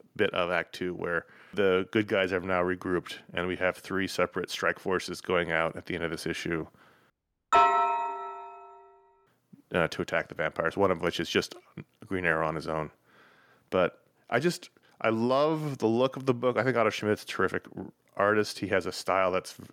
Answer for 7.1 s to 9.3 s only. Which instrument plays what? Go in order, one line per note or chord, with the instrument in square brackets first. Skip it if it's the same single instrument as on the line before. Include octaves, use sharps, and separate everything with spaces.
[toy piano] G4 F5 A5 A#5 E6